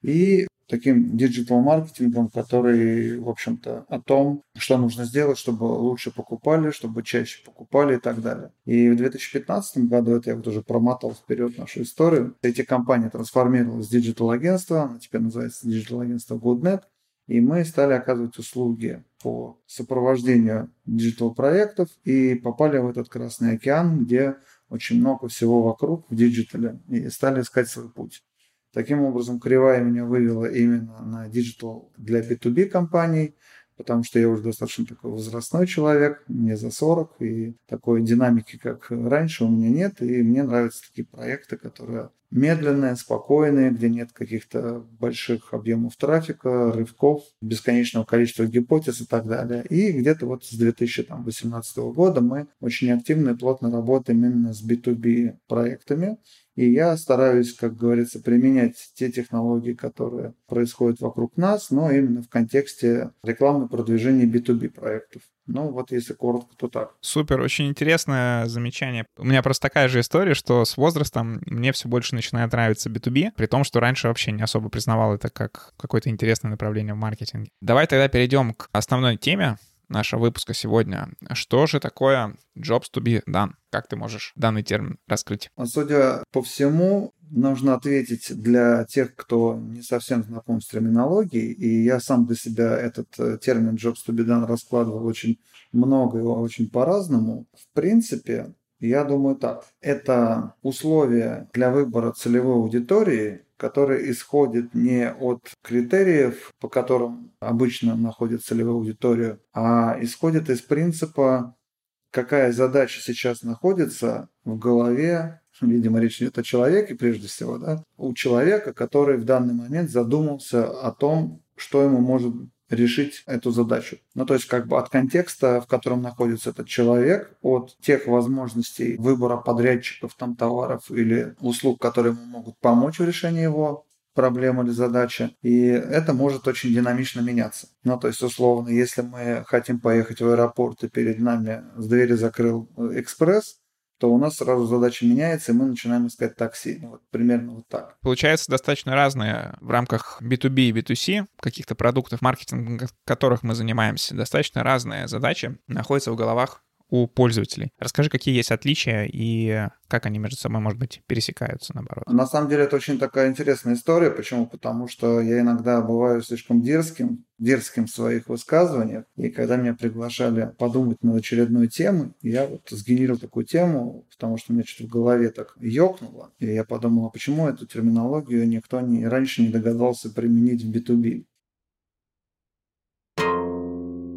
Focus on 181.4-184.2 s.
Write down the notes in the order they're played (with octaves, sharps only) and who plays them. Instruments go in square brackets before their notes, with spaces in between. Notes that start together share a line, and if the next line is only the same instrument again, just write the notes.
[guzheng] F2 F#3 A#4 D#5 C6